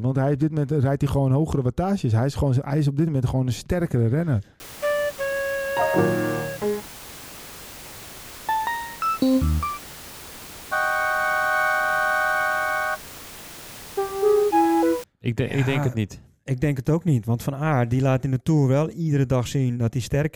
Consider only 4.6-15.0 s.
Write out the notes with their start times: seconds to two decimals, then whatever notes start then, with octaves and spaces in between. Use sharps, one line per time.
4.82 D5
5.19 C#5
5.77 D#5 F5 A#5
5.94 A#2 D#3 F#3
6.62 G#3
8.49 A5
8.67 A#5
9.02 E6
9.22 C4
9.41 D#2
9.63 D6
10.72 D#5 F#5 G5 C#6
13.97 G4
14.22 G#4
14.52 E4 G#5
14.83 B4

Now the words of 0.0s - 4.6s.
Want hij op dit moment rijdt hij gewoon hogere wattages. Hij is, gewoon, hij is op dit moment gewoon een sterkere renner.